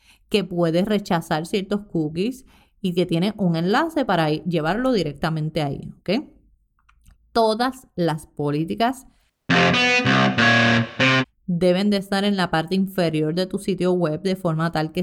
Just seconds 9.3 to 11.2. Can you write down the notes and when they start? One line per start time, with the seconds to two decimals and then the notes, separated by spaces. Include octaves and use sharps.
9.50 F2 C3
9.74 B3
10.05 C2
10.38 A#2 C#5
11.00 C3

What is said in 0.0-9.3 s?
que puede rechazar ciertos cookies y que tiene un enlace para llevarlo directamente ahí, ¿ok? Todas las políticas